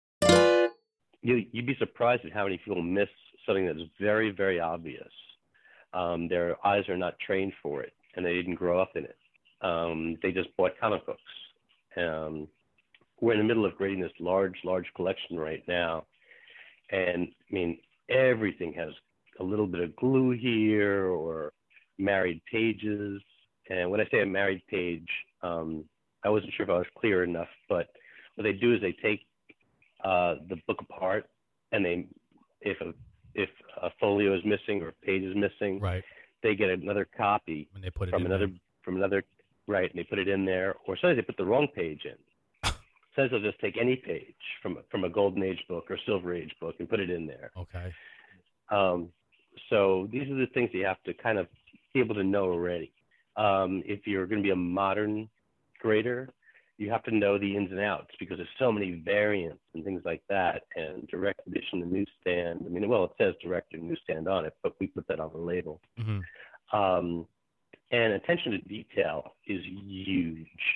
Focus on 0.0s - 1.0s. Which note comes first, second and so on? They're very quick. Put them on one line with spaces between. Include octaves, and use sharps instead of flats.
D5 F5 F4 B4 G#5